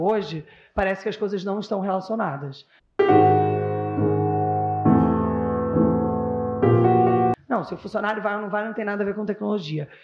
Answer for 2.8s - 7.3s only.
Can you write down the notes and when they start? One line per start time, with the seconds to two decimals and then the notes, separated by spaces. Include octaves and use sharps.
2.99 G4
3.08 G#2 D#3 G#3 F#4
3.97 G#2 D#3 G#3
4.85 E2 C3 E3 A3
5.73 E2 C3 E3 A3
6.62 A#2 F3 A#3 G4
6.84 F#4
7.07 F#4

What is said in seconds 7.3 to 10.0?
Não, se o funcionário vai ou não vai, não tem nada a ver com tecnologia.